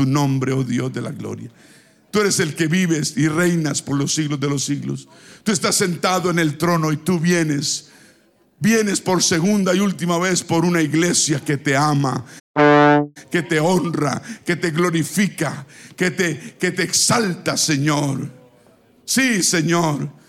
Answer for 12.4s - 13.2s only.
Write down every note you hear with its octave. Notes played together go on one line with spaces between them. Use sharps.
D3